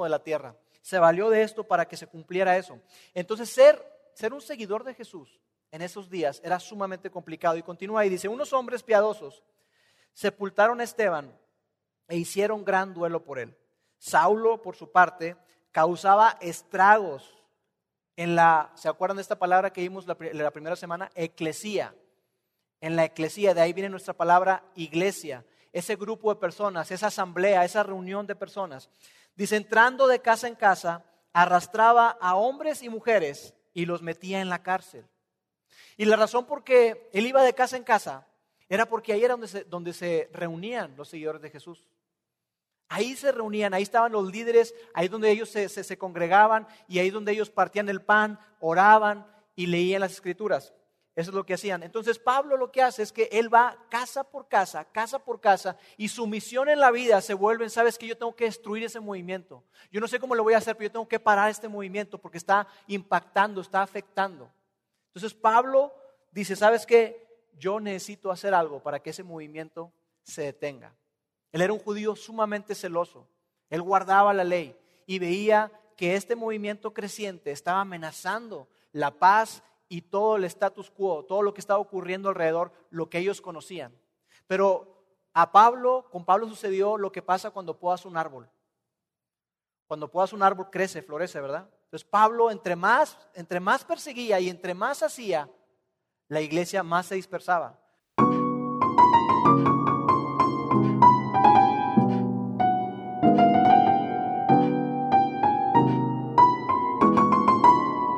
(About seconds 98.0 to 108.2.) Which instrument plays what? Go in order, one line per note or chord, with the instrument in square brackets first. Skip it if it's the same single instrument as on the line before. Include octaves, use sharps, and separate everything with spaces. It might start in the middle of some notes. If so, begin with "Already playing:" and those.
[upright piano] D3 F#3 B3 C#6
C6
B5
A#5
C6
C#3 F3 A#3 C#4 D6
C#6
C#6
C6
C6
C3 E3 G#3 C6
B5
G5
G#5
G5
B2 G3 B3
F#5
D#3 G#3 B3 F5
F5
F#5
F#5
G5
G5
D3 F#3 B3 G5
G5
G#5
C3 D#3 F#3 A#3 A#5
B5
C6
E3 G#3 B3 C#6
C#6
C6
C6
B5